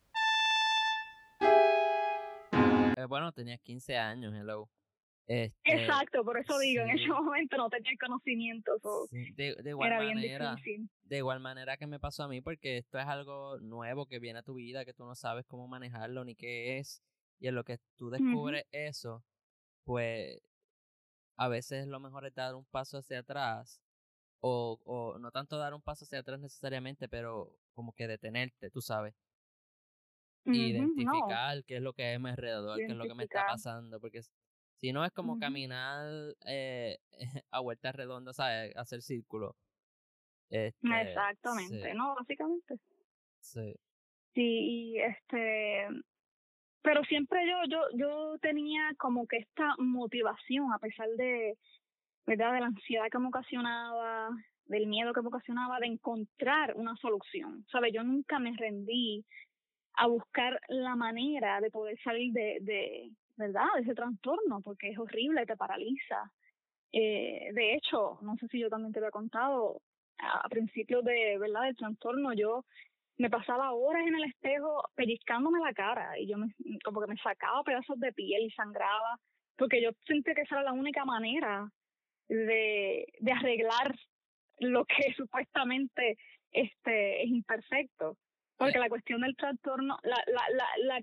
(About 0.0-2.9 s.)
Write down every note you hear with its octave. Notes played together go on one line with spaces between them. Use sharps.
A5
G4 G#4 E5 G#5
F2 G#2 B2 G#3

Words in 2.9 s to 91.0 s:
eh, bueno, tenías 15 años, hello. Este, Exacto, por eso digo, en ese momento no tenía el conocimiento. de, igual manera, De igual manera que me pasó a mí, porque esto es algo nuevo que viene a tu vida, que tú no sabes cómo manejarlo ni qué es, y en lo que tú descubres eso, pues a veces lo mejor es dar un paso hacia atrás, o, o no tanto dar un paso hacia atrás necesariamente, pero como que detenerte, tú sabes. Identificar qué es lo que hay a mi alrededor, qué es lo que me está pasando, porque si no es como caminar eh, a vueltas redondas, ¿sabes? Hacer círculo. Este, Exactamente, no, básicamente. Sí. Sí, y este, pero siempre yo, yo, yo tenía como que esta motivación, a pesar de, ¿verdad? De la ansiedad que me ocasionaba, del miedo que me ocasionaba, de encontrar una solución. ¿Sabes? Yo nunca me rendí a buscar la manera de poder salir de, de ¿verdad? De ese trastorno, porque es horrible, te paraliza. Eh, de hecho, no sé si yo también te había contado, a, principios de, ¿verdad? Del trastorno, yo me pasaba horas en el espejo pellizcándome la cara y yo me, como que me sacaba pedazos de piel y sangraba, porque yo sentía que esa era la única manera de, de arreglar lo que supuestamente este es imperfecto. Porque la cuestión del trastorno, la, la, la, la